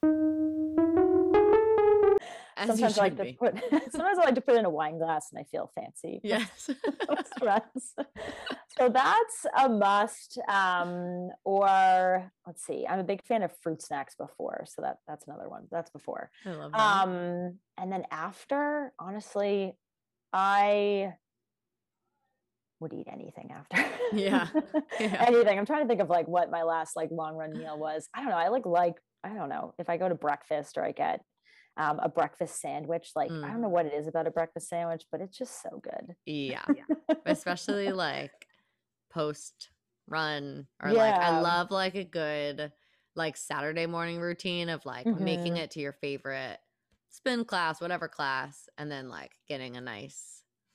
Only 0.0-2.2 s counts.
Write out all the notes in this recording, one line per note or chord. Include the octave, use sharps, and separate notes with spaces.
D#4
E4
F#4
G#4
A4
G#4
G4